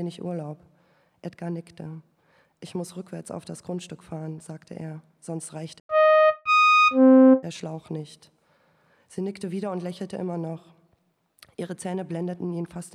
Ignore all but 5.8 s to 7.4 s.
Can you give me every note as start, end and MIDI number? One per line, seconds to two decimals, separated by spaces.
5.91 6.29 75
6.46 6.87 87
6.93 7.33 60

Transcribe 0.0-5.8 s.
wenig Urlaub. Edgar nickte. Ich muss rückwärts auf das Grundstück fahren, sagte er, sonst reicht